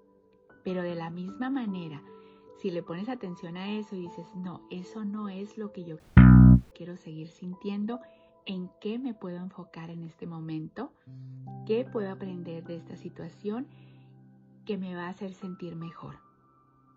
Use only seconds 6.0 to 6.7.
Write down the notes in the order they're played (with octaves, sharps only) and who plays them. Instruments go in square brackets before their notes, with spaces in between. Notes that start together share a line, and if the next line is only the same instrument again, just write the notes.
[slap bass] B1